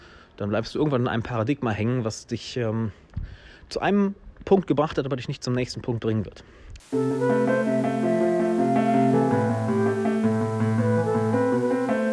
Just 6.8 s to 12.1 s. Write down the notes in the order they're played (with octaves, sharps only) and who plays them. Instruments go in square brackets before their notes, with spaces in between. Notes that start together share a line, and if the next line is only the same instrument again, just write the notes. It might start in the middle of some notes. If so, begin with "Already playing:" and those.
[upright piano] C3 [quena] A4
[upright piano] C3
[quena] B4
[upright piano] A3
[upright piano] A3 [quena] C5
[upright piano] C3 [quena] E5
[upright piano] A3 [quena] F5
[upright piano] F3 [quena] E5
[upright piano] F3
A3
[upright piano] C3 [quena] F5
[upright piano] A3
[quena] F5
[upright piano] C3
[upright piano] E3 [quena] A4
[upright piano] A2 [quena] B4
[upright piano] A2
[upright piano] A2 [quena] G4
[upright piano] A3
[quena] G4
[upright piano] A3
[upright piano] A2 [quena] A4
[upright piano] A2
A2
[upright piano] A2 [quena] B4 C5
[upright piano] E3
[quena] A4
[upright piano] A2
[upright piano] C4 [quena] B4
[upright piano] B2
[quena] B4
[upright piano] C4
[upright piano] A3 [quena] C5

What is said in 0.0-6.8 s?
Dann bleibst du irgendwann in einem Paradigma hängen, was dich ähm, zu einem Punkt gebracht hat, aber dich nicht zum nächsten Punkt bringen wird.